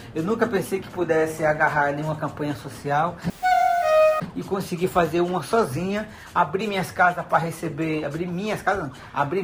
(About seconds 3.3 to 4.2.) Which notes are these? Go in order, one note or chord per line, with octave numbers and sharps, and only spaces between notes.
F#5
F5
D#5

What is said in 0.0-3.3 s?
Eu nunca pensei que pudesse agarrar nenhuma campanha social